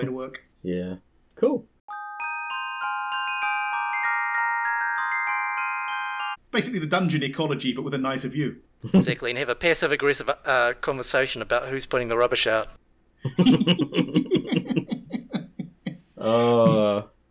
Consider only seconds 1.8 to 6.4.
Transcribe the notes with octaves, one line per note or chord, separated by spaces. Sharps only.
G#5 D#6 G6
A#5 D#6 G6 D#7
C6 G6 F7
G#5 C6 F6
C6 G6 F7
D#7
G#5 D#6 G6 D7
A#5 D6 G6
C7
A#5 D6 F6 A#6
A#5 F6 A#6
A#5 F6 G#6
G6
C6 D#6 G6
C7
G#5 C6 G6 D7
C6 F6 D#7
G#5 C6 G6 G7
G#5 D6 F6 F7